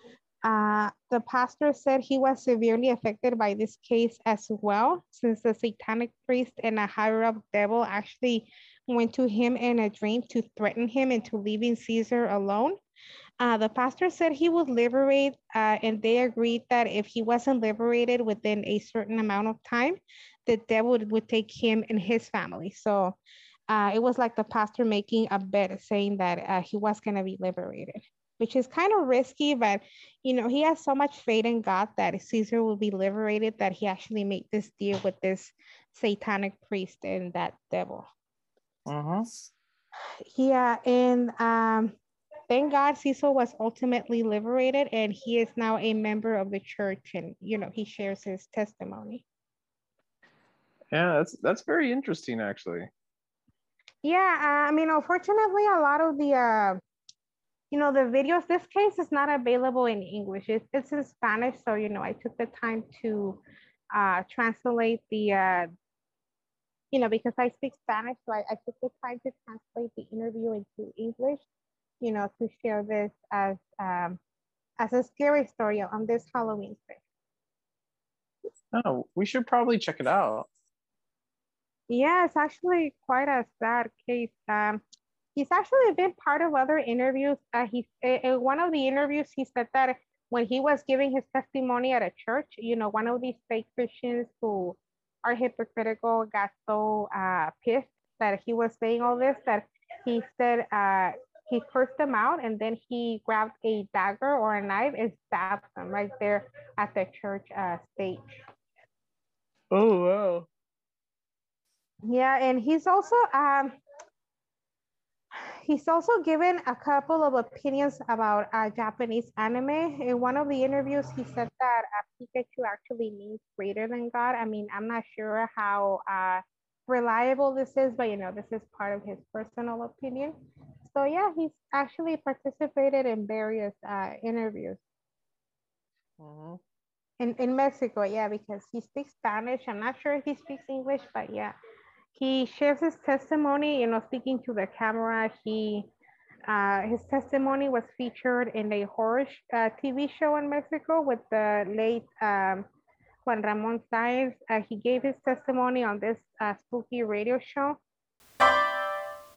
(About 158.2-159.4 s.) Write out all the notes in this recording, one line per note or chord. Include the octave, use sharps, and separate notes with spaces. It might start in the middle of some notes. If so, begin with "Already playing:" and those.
D5 E5 G5 B5 C6 D6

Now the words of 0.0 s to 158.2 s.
Uh, the pastor said he was severely affected by this case as well, since the satanic priest and a higher up devil actually went to him in a dream to threaten him into leaving Caesar alone. Uh, the pastor said he would liberate, uh, and they agreed that if he wasn't liberated within a certain amount of time, the devil would, take him and his family. So uh, it was like the pastor making a bet saying that uh, he was going to be liberated, which is kind of risky, but you know, he has so much faith in God that Caesar will be liberated that he actually made this deal with this satanic priest and that devil. Uh-huh. Yeah, and um, thank God Caesar was ultimately liberated and he is now a member of the church and you know he shares his testimony. Yeah, that's that's very interesting actually. Yeah, uh, I mean unfortunately a lot of the uh you know the videos this case is not available in English. It's, it's in Spanish so you know I took the time to uh translate the uh you know because I speak Spanish so I, I took the time to translate the interview into English you know, to share this as um, as a scary story on this Halloween special. Oh, we should probably check it out. Yeah, it's actually quite a sad case. Um, he's actually been part of other interviews. Uh, he, in one of the interviews, he said that when he was giving his testimony at a church, you know, one of these fake Christians who are hypocritical got so uh, pissed that he was saying all this that he said uh, he cursed them out and then he grabbed a dagger or a knife and stabbed them right there at the church uh, stage. Oh wow. Yeah, and he's also um he's also given a couple of opinions about uh, Japanese anime. In one of the interviews, he said that uh, Pikachu actually means greater than God. I mean, I'm not sure how uh, reliable this is, but you know, this is part of his personal opinion. So yeah, he's actually participated in various uh, interviews. Mm-hmm. In, in Mexico, yeah, because he speaks Spanish. I'm not sure if he speaks English, but yeah, he shares his testimony, you know, speaking to the camera. He uh, his testimony was featured in a horror uh, TV show in Mexico with the late um, Juan Ramon Saenz. Uh, he gave his testimony on this uh, spooky radio show.